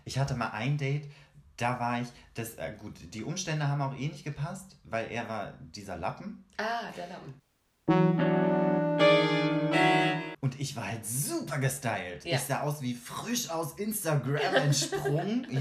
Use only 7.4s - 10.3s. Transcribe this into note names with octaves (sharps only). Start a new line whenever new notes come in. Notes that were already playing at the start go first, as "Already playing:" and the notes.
E3 F#3
E2 F#3 D4
D#3 G#4 D5
F#3 E4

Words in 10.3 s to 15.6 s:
Und ich war halt super gestylt. Ja. Ich sah aus wie frisch aus Instagram entsprungen.